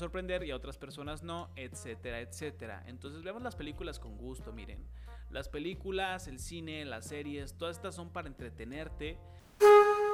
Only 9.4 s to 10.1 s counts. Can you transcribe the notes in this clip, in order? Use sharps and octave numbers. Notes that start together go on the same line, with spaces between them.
G#4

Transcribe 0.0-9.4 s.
sorprender y a otras personas no, etcétera, etcétera. Entonces veamos las películas con gusto, miren. Las películas, el cine, las series, todas estas son para entretenerte